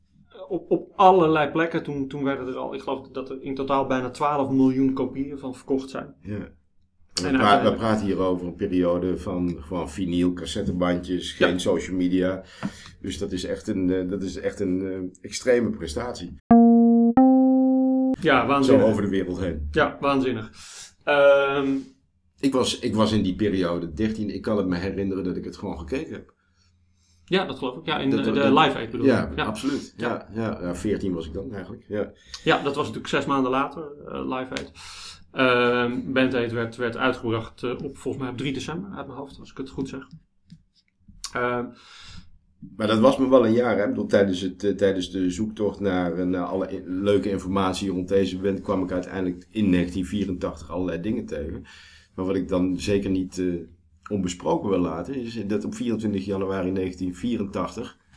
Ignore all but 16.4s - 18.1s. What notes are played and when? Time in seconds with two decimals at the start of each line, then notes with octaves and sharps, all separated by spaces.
16.51 A#3
17.17 C4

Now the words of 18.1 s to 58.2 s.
Ja, Zo waanzinnig. over de wereld heen. Ja, waanzinnig. Ehm, Ik was, ik was in die periode 13. Ik kan het me herinneren dat ik het gewoon gekeken heb. ja, dat geloof ik. Ja, in Dat- de, dat- live aid bedoel ik. Ja. absoluut. Ja, ja. Ja, 14 was ik dan eigenlijk. Ja. ja, dat was natuurlijk zes maanden later, eh, live aid. Ehm Band Aid werd, werd uitgebracht eh, op volgens mij op 3 december uit mijn hoofd, als ik het goed zeg. Ehm, Maar dat was me wel een jaar. Hè? Bedoel, tijdens, het, eh, tijdens de zoektocht naar, eh, alle leuke informatie rond deze band kwam ik uiteindelijk in 1984 allerlei dingen tegen. Maar wat ik dan zeker niet onbesproken wil laten, is dat op 24 januari 1984,